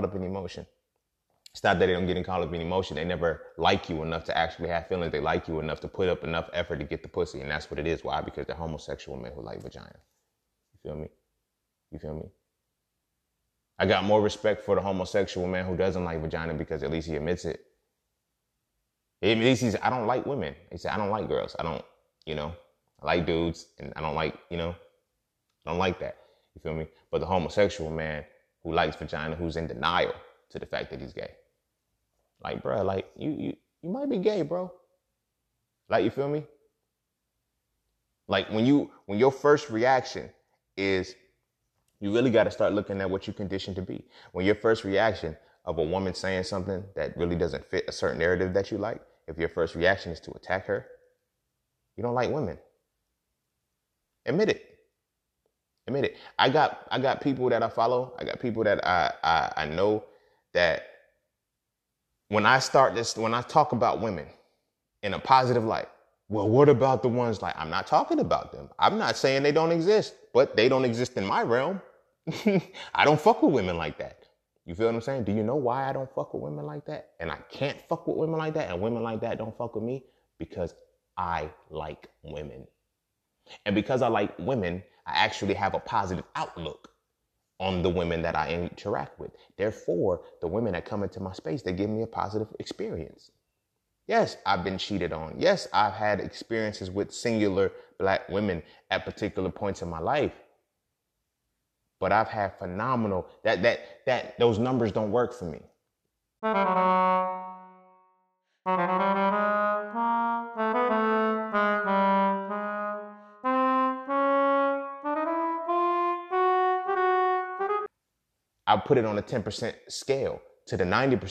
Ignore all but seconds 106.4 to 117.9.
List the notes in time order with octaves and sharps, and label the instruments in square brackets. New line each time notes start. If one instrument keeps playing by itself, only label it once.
[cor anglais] A3
G3
F#3
F#3
F#3
F3
F#3
G3
G3
G#3
A#3
A3
B3
A3
G#3
G3
G#3
C4
C#4
D4
D#4
E4
F4
F#4
G4
F#4
G4
G#4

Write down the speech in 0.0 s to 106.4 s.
up in emotion. It's not that they don't get caught up in emotion. They never like you enough to actually have feelings. They like you enough to put up enough effort to get the pussy. And that's what it is. Why? Because they're homosexual men who like vagina. You feel me? You feel me? I got more respect for the homosexual man who doesn't like vagina because at least he admits it. At least he's, I don't like women. He said, I don't like girls. I don't, you know, I like dudes and I don't like, you know, I don't like that. You feel me? But the homosexual man who likes vagina, who's in denial to the fact that he's gay. Like, bro, like you you you might be gay, bro. Like, you feel me? Like when you when your first reaction is you really got to start looking at what you conditioned to be. When your first reaction of a woman saying something that really doesn't fit a certain narrative that you like, if your first reaction is to attack her, you don't like women. Admit it. Admit it. I got I got people that I follow. I got people that I I, I know that when I start this, when I talk about women in a positive light, well, what about the ones like, I'm not talking about them. I'm not saying they don't exist, but they don't exist in my realm. I don't fuck with women like that. You feel what I'm saying? Do you know why I don't fuck with women like that? And I can't fuck with women like that, and women like that don't fuck with me? Because I like women. And because I like women, I actually have a positive outlook on the women that I interact with. Therefore, the women that come into my space, they give me a positive experience. Yes, I've been cheated on. Yes, I've had experiences with singular black women at particular points in my life. But I've had phenomenal that that that those numbers don't work for me.